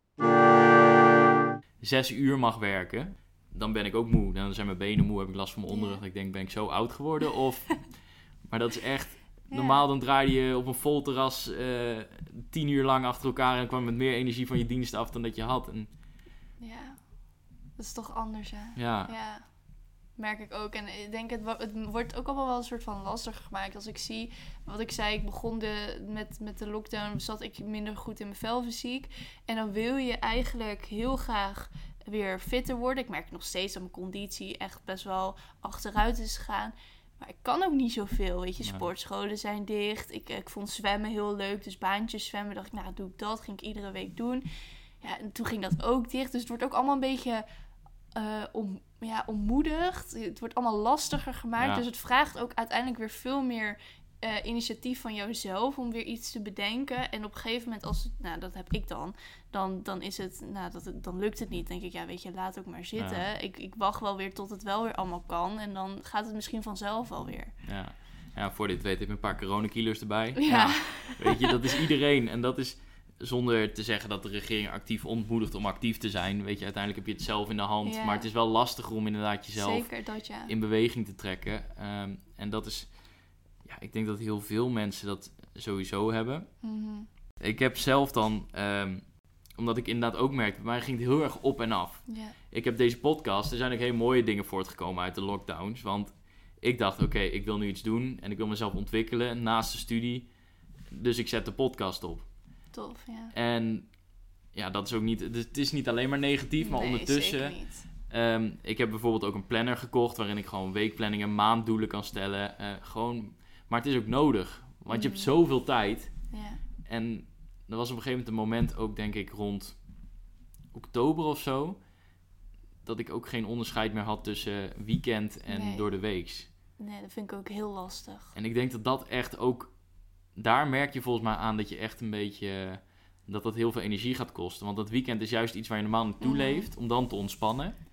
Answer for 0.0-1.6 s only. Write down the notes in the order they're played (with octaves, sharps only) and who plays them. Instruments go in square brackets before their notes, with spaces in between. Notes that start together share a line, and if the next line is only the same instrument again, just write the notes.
[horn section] A#2 D3 D4 G4 G5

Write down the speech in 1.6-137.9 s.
zes uur mag werken. Dan ben ik ook moe. Dan zijn mijn benen moe, heb ik last van mijn onderrug. Ja. Ik denk, ben ik zo oud geworden? Of... maar dat is echt... Ja. Normaal dan draai je op een vol terras eh, tien uur lang achter elkaar... en kwam met meer energie van je dienst af dan dat je had. En Ja. Dat is toch anders, hè? ja, Ja, merk ik ook. En ik denk, het, het wordt ook allemaal wel een soort van lastig gemaakt. Als ik zie, wat ik zei, ik begon de, met, met de lockdown, zat ik minder goed in mijn vel fysiek. En dan wil je eigenlijk heel graag weer fitter worden. Ik merk nog steeds dat mijn conditie echt best wel achteruit is gegaan. Maar ik kan ook niet zoveel, weet je. Sportscholen zijn dicht. Ik, ik vond zwemmen heel leuk, dus baantjes zwemmen. dacht ik, nou, doe ik dat. Ging ik iedere week doen. Ja, en toen ging dat ook dicht. Dus het wordt ook allemaal een beetje eh, om, ja, ontmoedigd. Het wordt allemaal lastiger gemaakt. Ja. Dus het vraagt ook uiteindelijk weer veel meer eh, initiatief van jouzelf om weer iets te bedenken. En op een gegeven moment, als het, nou dat heb ik dan, dan, dan is het, nou dat het, dan lukt het niet. Dan denk ik, ja, weet je, laat ook maar zitten. Ja. Ik, ik wacht wel weer tot het wel weer allemaal kan. En dan gaat het misschien vanzelf wel weer. ja. ja, voor dit weet heb ik een paar coronakilo's erbij. Ja. Weet je, dat is iedereen. En dat is zonder te zeggen dat de regering actief ontmoedigt om actief te zijn. Weet je, uiteindelijk heb je het zelf in de hand. Maar het is wel lastiger om inderdaad jezelf Zeker dat, ja. in beweging te trekken. Ehm, en dat is, ja, ik denk dat heel veel mensen dat sowieso hebben. Mhm. Ik heb zelf dan, ehm, omdat ik inderdaad ook merkte, bij mij ging het heel erg op en af. ja. Ik heb deze podcast, er zijn ook hele mooie dingen voortgekomen uit de lockdowns. Want ik dacht, oké, ik wil nu iets doen en ik wil mezelf ontwikkelen naast de studie. Dus ik zet de podcast op. Tof, ja. En ja, dat is ook niet, het is niet alleen maar negatief, maar Nee, ondertussen. zeker niet. Ehm, ik heb bijvoorbeeld ook een planner gekocht waarin ik gewoon weekplanningen, maanddoelen kan stellen. Eh, gewoon, maar het is ook nodig, want je hebt Mm. zoveel tijd. Ja. En er was op een gegeven moment een moment ook, denk ik, rond oktober of zo, dat ik ook geen onderscheid meer had tussen weekend en Nee. door de weeks. Nee, dat vind ik ook heel lastig. En ik denk dat dat echt ook, daar merk je volgens mij aan dat je echt een beetje, dat dat heel veel energie gaat kosten. Want dat weekend is juist iets waar je normaal naartoe Mhm. leeft, om dan te ontspannen.